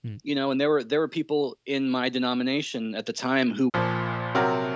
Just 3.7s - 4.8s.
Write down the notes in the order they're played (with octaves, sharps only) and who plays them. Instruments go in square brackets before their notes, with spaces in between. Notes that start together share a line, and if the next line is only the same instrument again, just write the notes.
[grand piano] A#1 A#2 F3
C3 F#3 C4 F#4 A#4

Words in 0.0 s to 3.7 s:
Mm. You know, and there were there were people in my denomination at the time who